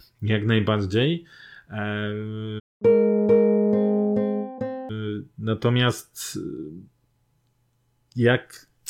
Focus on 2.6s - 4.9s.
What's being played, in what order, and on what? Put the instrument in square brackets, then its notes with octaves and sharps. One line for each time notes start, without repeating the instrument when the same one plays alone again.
[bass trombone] G#3 [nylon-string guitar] A#4
[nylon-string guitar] A#4
C4
C4
C4